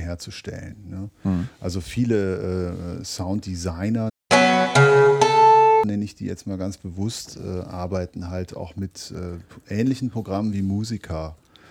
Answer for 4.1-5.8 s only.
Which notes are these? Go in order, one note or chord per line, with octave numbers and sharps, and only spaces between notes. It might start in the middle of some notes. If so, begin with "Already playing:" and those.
F#3 B3 C#4
C#3
A4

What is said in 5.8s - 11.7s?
nenne ich die jetzt mal ganz bewusst, äh, arbeiten halt auch mit äh, ähnlichen Programmen wie Musiker.